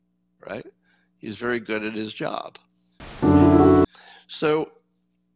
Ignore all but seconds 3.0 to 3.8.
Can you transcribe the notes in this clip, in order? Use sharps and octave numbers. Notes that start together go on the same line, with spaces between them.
F#2 D3 A3 D4
E4
E4
F#4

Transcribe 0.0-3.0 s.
right? He's very good at his job.